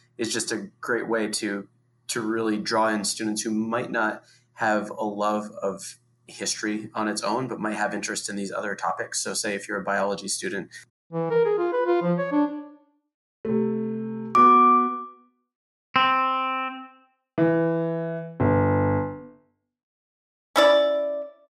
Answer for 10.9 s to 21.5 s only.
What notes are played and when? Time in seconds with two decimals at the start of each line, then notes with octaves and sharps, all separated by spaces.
11.13 E3
11.31 A#4
11.45 G#4
11.58 F4
11.73 B4
11.87 F4
12.02 F3
12.19 C#5
12.32 D4
13.45 C3 A3
14.35 B3 F#4 D6
15.96 C4
17.38 E3
18.40 G1
20.56 C#4 E4 D5